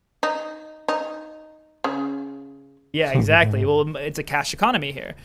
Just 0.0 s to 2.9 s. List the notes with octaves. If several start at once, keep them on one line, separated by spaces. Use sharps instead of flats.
D#4
D#4
C#3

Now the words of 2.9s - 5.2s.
Yeah, exactly. well, it's a cash economy here.